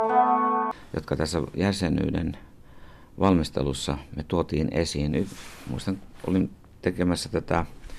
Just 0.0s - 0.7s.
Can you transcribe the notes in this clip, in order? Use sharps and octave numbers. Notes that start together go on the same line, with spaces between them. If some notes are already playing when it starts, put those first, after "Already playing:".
Already playing: A3
B3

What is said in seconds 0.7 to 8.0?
jotka tässä jäsenyyden valmistelussa me tuotiin esiin. Muistan, olin tekemässä tätä